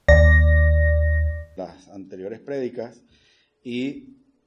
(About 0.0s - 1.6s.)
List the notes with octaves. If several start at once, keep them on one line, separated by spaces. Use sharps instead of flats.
D#2 D5 A#6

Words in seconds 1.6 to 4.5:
las anteriores prédicas y